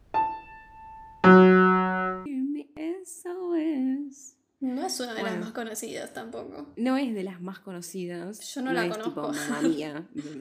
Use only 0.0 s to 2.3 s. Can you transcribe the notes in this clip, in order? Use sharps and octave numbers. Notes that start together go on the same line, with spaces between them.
A5
F#3